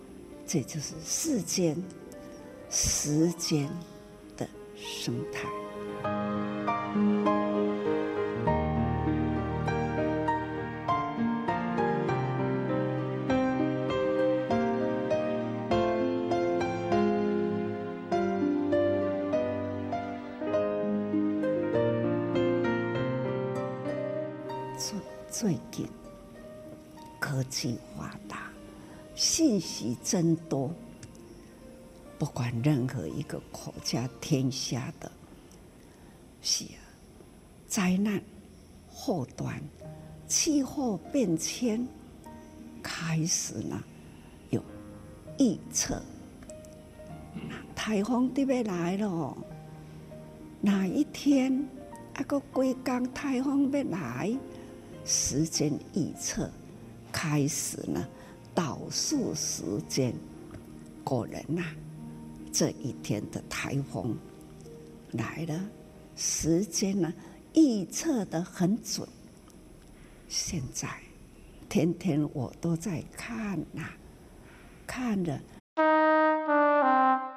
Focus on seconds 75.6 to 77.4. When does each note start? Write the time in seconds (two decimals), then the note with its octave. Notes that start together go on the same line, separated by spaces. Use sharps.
75.78 D#4
76.48 D4
76.82 C4